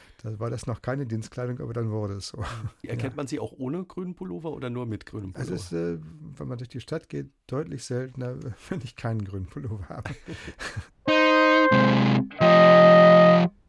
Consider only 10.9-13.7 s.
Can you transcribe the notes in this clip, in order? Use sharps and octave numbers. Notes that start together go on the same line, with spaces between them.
D#4 C5
C3 G#3
F3 G4 D#5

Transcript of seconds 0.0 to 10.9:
da war das noch keine Dienstkleidung, aber dann wurde es so. Erkennt ja. man sie auch ohne grünen Pullover oder nur mit grünem Pullover? Also es ist, äh, wenn man durch die Stadt geht, deutlich seltener, wenn ich keinen grünen Pullover habe.